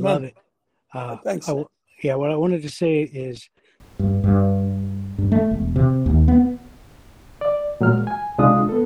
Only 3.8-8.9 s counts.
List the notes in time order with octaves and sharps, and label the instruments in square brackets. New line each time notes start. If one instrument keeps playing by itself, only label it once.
[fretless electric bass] G2
G2
G2
A3
E1
C3
D#2
B3
[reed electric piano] D5
A#2 F#3 G#3 F6
G#5
C2 C3 G#3 D4 F4 D#6
B3 A4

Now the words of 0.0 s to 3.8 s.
love it. Uh, Thanks. I, yeah, what I wanted to say is,